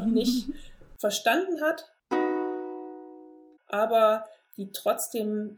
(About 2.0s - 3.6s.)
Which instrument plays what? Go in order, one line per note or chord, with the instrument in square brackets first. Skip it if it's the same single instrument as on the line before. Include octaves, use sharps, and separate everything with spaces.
[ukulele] D#4 F#4 B4